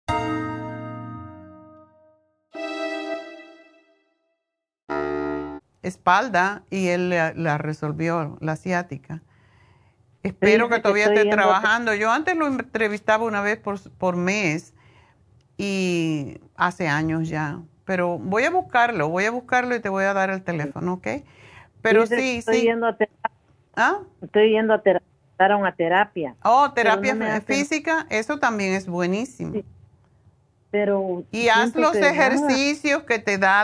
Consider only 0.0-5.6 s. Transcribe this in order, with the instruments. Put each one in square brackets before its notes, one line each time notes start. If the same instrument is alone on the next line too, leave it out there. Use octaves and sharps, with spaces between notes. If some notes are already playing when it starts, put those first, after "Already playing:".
[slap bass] F#2 A#2 C4 [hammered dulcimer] D#4 [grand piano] A4 F5 [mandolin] A#5
[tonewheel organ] D#4 E4 G4 [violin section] E5
[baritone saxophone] D2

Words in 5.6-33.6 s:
espalda y él la, resolvió, la asiática. Espero que todavía esté trabajando. Yo antes lo entrevistaba una vez por, por mes y hace años ya. Pero voy a buscarlo, voy a buscarlo y te voy a dar el teléfono, ¿ok? Pero que sí, estoy sí. Yendo a terapia. ¿Ah? Estoy yendo a terapia. a terapia. Oh, terapia no me hacen- física, eso también es buenísimo. Pero Y haz los que nada. ejercicios que te da